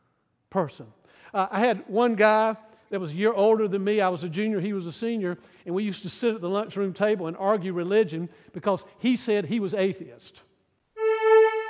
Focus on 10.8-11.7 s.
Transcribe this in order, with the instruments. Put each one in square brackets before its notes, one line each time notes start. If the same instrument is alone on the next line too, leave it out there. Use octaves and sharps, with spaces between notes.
[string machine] A4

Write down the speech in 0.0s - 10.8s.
person. Uh, I had one guy that was a year older than me. I was a junior, he was a senior, and we used to sit at the lunchroom table and argue religion because he said he was atheist.